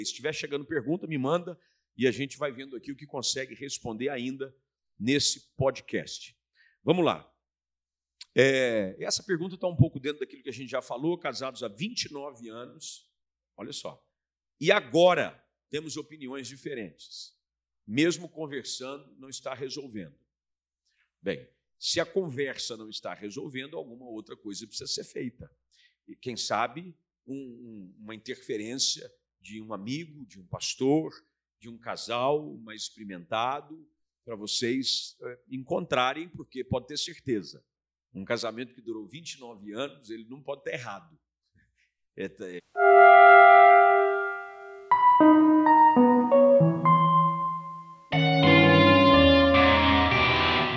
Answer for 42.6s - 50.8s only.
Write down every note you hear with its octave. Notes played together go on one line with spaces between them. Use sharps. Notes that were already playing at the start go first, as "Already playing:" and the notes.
G4 E5 F5
B5
D#4
A#5
B3
C#5
E3
C6
D#3 C#4 F#5
G2 E3 F5 C6
E2 D5
G#2 D6
E2 B2 G4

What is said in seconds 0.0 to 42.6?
estiver chegando pergunta, me manda e a gente vai vendo aqui o que consegue responder ainda nesse podcast. Vamos lá. É, essa pergunta está um pouco dentro daquilo que a gente já falou, casados há 29 anos. Olha só. E agora temos opiniões diferentes. Mesmo conversando, não está resolvendo. Bem, se a conversa não está resolvendo, alguma outra coisa precisa ser feita. E quem sabe um, um, uma interferência de um amigo, de um pastor, de um casal mais experimentado, para vocês é, encontrarem, porque pode ter certeza, um casamento que durou 29 anos, ele não pode ter errado. É,